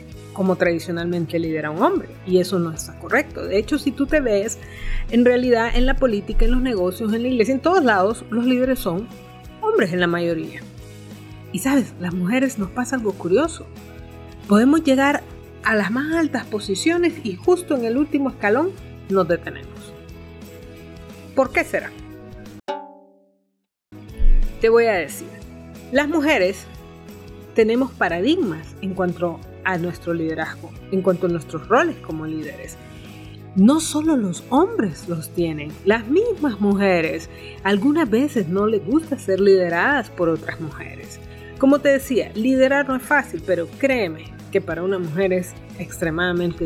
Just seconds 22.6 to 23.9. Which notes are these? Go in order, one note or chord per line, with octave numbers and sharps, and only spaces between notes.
G3 C#4 D4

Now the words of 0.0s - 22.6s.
como tradicionalmente lidera un hombre. Y eso no está correcto. De hecho, si tú te ves, en realidad en la política, en los negocios, en la iglesia, en todos lados, los líderes son hombres en la mayoría. Y sabes, las mujeres nos pasa algo curioso. Podemos llegar a las más altas posiciones y justo en el último escalón nos detenemos. ¿Por qué será?